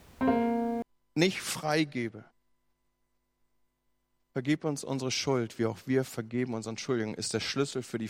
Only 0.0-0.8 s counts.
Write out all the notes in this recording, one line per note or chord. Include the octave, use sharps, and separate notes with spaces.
C4
A#3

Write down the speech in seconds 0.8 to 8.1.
nicht freigebe. Vergib uns unsere Schuld, wie auch wir vergeben unseren Schuldigen, ist der Schlüssel für die